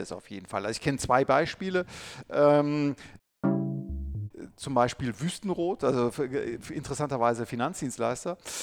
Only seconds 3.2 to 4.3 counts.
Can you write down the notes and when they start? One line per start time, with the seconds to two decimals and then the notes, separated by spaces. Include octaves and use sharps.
3.44 C#3 G3 C#4 E4
3.89 C#2
4.15 G#2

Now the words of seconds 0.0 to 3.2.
ist auf jeden Fall. Also ich kenne zwei Beispiele, ähm,